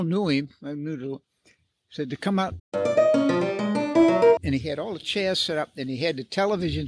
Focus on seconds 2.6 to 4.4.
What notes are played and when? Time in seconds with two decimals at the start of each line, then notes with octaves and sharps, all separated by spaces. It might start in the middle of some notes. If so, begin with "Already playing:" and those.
2.74 G2
2.85 D5
2.97 D#5
3.14 C#4
3.29 F3
3.41 G3
3.59 G#3
3.75 D4
3.95 E4
4.08 F#3
4.22 A#4